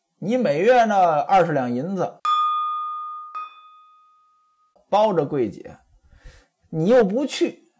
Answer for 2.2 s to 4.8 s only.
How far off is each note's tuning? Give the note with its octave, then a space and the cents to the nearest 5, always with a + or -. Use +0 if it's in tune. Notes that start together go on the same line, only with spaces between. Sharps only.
D#6 -25
D#6 +5